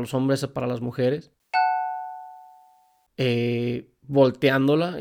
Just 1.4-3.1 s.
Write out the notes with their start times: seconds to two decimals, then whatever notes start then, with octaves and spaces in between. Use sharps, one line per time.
1.54 F#5 A5 F#6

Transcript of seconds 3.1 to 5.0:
Eh, volteándola,